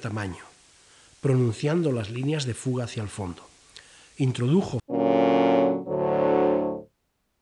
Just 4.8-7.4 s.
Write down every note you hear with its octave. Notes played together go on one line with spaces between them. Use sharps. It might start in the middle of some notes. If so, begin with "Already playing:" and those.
A#2 D3 F#3 C#4
D2 A2 D3 F#3 C5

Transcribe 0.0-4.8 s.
tamaño, pronunciando las líneas de fuga hacia el fondo introdujo